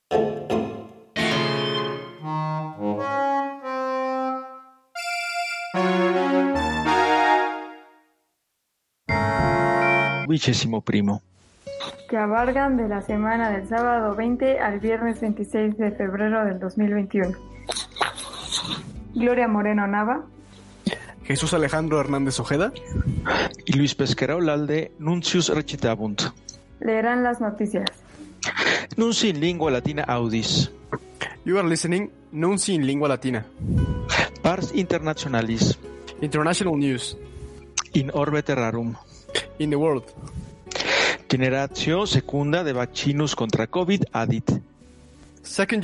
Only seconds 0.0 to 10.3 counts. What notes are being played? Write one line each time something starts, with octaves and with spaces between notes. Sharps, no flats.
D3 F3 G#3 A3
C2 F#2 A3 A#3 C6 D#6
B2 D#3 A3 F4 D#5 F#5
C#3 F3 C#4 C6
D#3
G#2
C#4
C4
F5 D7 E7
F#3 F4 C#5
F#3 C#4
D#2 A5 A6
D#4 F#4 A#4 F5 G#5 A#5
G#2 A3 C#4 A#4 C7
C#3 G3 F4
F6 D7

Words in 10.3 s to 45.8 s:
vicesimo primo. Que abarcan de la semana del sábado 20 al viernes 26 de febrero del 2021. Gloria Moreno Nava, Jesús Alejandro Hernández Ojeda, Y Luis Pesquera Olalde, nuncius recitabunt. leerán las noticias. Nunci in lingua latina audis. You are listening Nunci in lingua latina. Pars internationalis. International news In orbe terrarum. in the world. Generatio secunda de vaccinus contra COVID adit. Second